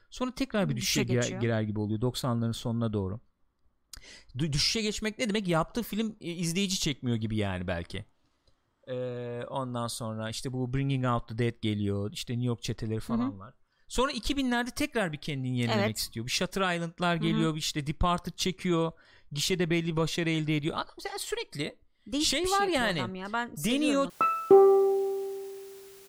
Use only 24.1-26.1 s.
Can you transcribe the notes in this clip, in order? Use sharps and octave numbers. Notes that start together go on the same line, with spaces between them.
E6
G4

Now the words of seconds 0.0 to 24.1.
Sonra tekrar bir Düşüşe düşüşe girer, girer gibi oluyor 90'ların sonuna doğru. Du- düşüşe geçmek ne demek? Yaptığı film e, izleyici çekmiyor gibi yani belki. Ee, ondan sonra işte bu Bringing Out the Dead geliyor. İşte New York çeteleri falan Hı var. Sonra 2000'lerde tekrar bir kendini yenilemek Evet. istiyor. Bir Shutter Island'lar geliyor. işte Departed çekiyor. Gişede belli başarı elde ediyor. Adam yani sürekli Değişik Şey bir var yapıyor yani. Ya. Ben deniyor, onu.